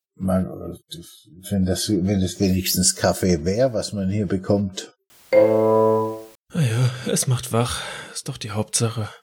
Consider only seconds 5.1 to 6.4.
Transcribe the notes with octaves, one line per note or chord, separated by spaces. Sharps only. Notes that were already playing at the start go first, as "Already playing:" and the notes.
A2 C5